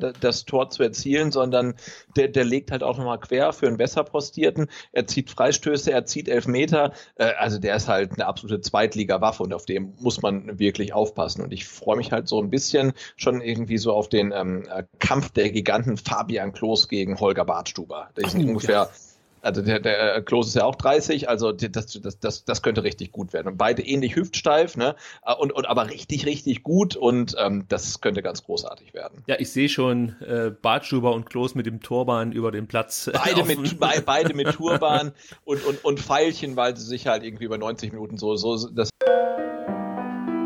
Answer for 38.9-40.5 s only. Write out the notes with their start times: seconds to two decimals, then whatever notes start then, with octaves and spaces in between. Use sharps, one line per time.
39.01 C5
39.06 A#3 B4
39.38 D#4
39.68 G3
39.97 B3
40.28 E4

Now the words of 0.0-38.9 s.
das Tor zu erzielen, sondern der, der legt halt auch nochmal quer für einen besser postierten. Er zieht Freistöße, er zieht Elfmeter. Äh, also der ist halt eine absolute Zweitliga-Waffe und auf dem muss man wirklich aufpassen. Und ich freue mich halt so ein bisschen schon irgendwie so auf den ähm, Kampf der Giganten Fabian Klos gegen Holger Bartstuber. Der ist Oh, ungefähr ja. Also der, der Klose ist ja auch 30, also das, das, das, das könnte richtig gut werden. Und beide ähnlich hüftsteif, ne? Äh, Und, und aber richtig, richtig gut und ähm, das könnte ganz großartig werden. Ja, ich sehe schon äh, Bartschuber und Klos mit dem Turban über den Platz. äh, Beide mit, be, beide mit Turban und, und, und Pfeilchen, weil sie sich halt irgendwie über 90 Minuten so, so, das